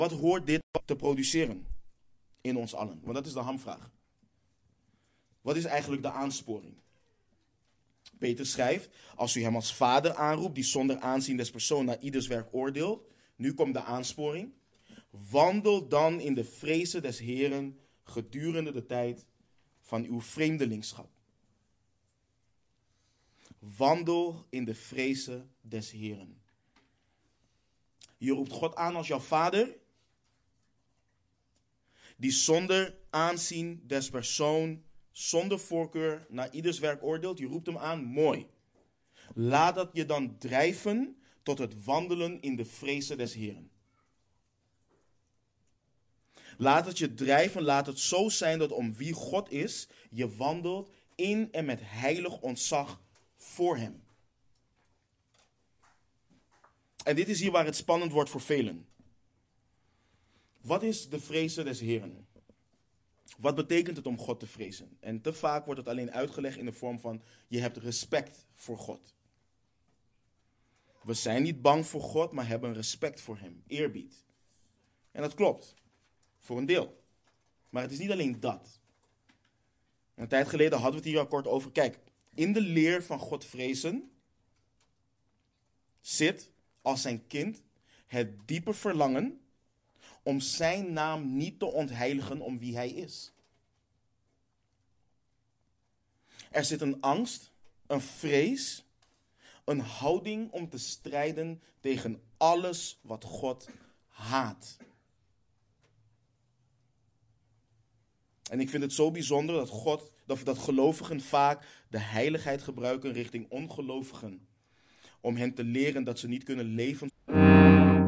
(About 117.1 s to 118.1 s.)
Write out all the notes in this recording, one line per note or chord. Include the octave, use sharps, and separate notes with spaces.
F#2 C3 D#3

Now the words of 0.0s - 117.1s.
wat hoort dit te produceren in ons allen? Want dat is de hamvraag. Wat is eigenlijk de aansporing? Peter schrijft, als u hem als vader aanroept, die zonder aanzien des persoon naar ieders werk oordeelt. Nu komt de aansporing. Wandel dan in de vrezen des Heren gedurende de tijd van uw vreemdelingschap. Wandel in de vrezen des Heren. Je roept God aan als jouw vader, die zonder aanzien des persoon, zonder voorkeur naar ieders werk oordeelt. Je roept hem aan, mooi. Laat dat je dan drijven tot het wandelen in de vrezen des Heren. Laat het je drijven, laat het zo zijn dat om wie God is, je wandelt in en met heilig ontzag voor Hem. En dit is hier waar het spannend wordt voor velen. Wat is de vrezen des Heren? Wat betekent het om God te vrezen? En te vaak wordt het alleen uitgelegd in de vorm van je hebt respect voor God. We zijn niet bang voor God, maar hebben respect voor Hem, eerbied. En dat klopt. Voor een deel. Maar het is niet alleen dat. Een tijd geleden hadden we het hier al kort over. Kijk, in de leer van God vrezen zit als zijn kind het diepe verlangen om zijn naam niet te ontheiligen om wie hij is. Er zit een angst, een vrees, een houding om te strijden tegen alles wat God haat. En ik vind het zo bijzonder dat God, dat, dat gelovigen vaak de heiligheid gebruiken richting ongelovigen. Om hen te leren dat ze niet kunnen leven